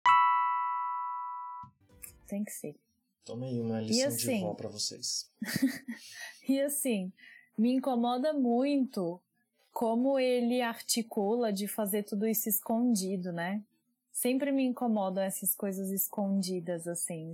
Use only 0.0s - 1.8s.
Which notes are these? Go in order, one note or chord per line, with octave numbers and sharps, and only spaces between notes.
B5 C#6 E6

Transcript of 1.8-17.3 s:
Tem que ser. Toma aí uma lição de assim? vó pra vocês. E assim, me incomoda muito como ele articula de fazer tudo isso escondido, né? Sempre me incomodam essas coisas escondidas, assim.